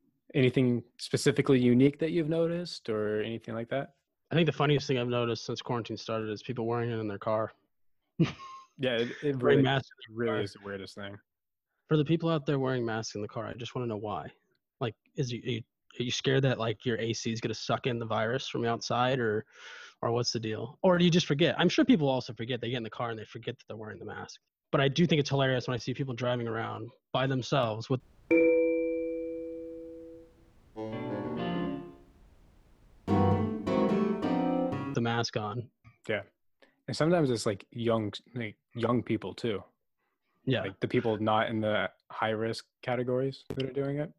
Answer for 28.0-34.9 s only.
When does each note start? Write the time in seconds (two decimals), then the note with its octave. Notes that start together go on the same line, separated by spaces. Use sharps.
28.31 E4 B4 D7
30.76 A2
30.92 B2 D4
31.09 G#2
31.22 D#2
31.37 F3 D4 F4
31.53 C#2
33.08 G2 D#3 E3 B3 F4 F#4
33.31 A3
33.67 D#3 E3 F#3 G#3 C4 E4
33.89 F#3 G3 A3
34.22 F3 B3 C4 D4 D#4 D5
34.72 C#3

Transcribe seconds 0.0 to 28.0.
Anything specifically unique that you've noticed, or anything like that? I think the funniest thing I've noticed since quarantine started is people wearing it in their car. Yeah, it, it really, masks. it really is the weirdest thing. For the people out there wearing masks in the car, I just want to know why. Like, is you, are you, are you scared that like your AC is going to suck in the virus from outside, or, or what's the deal? Or do you just forget? I'm sure people also forget. They get in the car and they forget that they're wearing the mask. But I do think it's hilarious when I see people driving around by themselves with